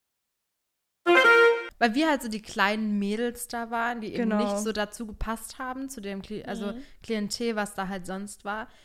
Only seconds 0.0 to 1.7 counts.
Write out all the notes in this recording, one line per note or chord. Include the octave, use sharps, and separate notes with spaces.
F4
C5
A#4